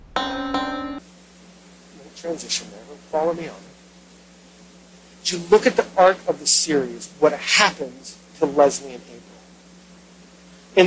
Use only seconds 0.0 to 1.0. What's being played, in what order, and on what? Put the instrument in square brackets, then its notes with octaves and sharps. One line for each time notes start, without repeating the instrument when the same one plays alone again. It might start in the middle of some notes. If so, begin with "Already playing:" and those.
[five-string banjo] C4 [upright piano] C#4
[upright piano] C#4
[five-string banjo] C4 [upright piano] D4
[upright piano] C#4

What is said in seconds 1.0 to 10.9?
Little transition there. Follow me on it. As you look at the arc of the series, what happens to Leslie and April. In